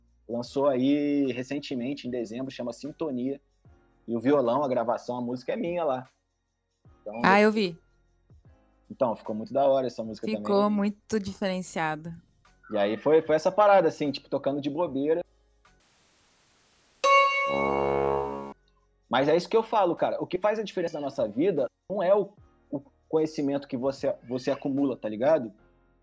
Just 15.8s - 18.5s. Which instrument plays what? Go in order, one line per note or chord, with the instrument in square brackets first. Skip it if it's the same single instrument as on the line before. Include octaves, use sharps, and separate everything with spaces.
[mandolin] C#5
[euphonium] C#2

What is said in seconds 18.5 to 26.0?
Mas é isso que eu falo, cara. O que faz a diferença na nossa vida não é o, o conhecimento que você, você acumula, tá ligado?